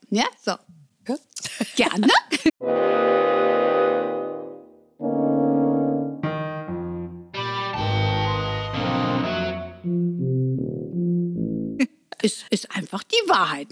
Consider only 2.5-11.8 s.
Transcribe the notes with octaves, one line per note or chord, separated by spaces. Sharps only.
D#2 A#2 C4 G4 B4 D#5
D3 A#3 B3 C#4 D#4
D#3
F2
A#2 G3 D5 B5
G#1 D#3 B4 G5 A5
D#5 C6
B1 D3 F3 A#3 C4
F2 F#3 F#4 E5
F3
C3
D#1
F3
A1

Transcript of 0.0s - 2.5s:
Ja, so. Gerne.